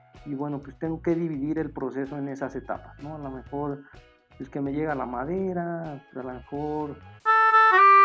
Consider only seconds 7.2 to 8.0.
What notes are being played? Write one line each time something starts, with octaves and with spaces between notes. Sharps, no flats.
A4
A4
F#4
G4